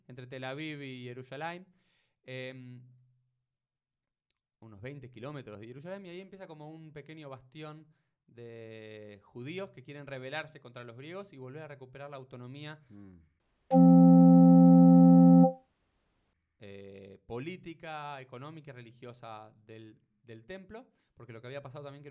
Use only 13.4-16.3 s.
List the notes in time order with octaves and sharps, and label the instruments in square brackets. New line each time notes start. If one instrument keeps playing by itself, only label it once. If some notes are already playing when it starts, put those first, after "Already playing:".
[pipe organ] F3 C4